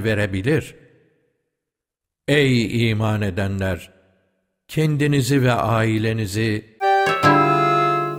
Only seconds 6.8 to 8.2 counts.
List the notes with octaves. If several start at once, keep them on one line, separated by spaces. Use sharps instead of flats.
G4 D5 G5
C#5 E5
D3 G3 E4 F4 G#4 E6